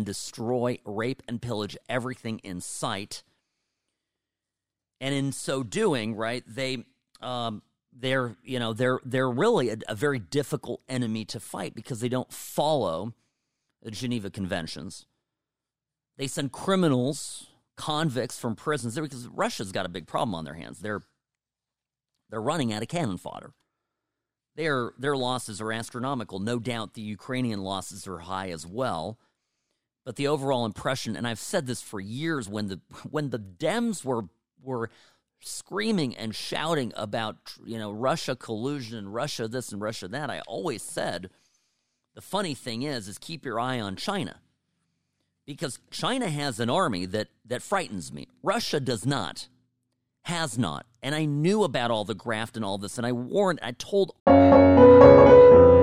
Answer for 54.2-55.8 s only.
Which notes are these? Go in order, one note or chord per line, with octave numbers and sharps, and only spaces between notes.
F#2 C#5 F5
F#2 C#5
B2 B4
C#2 C#5
C#5
D3 B4
F2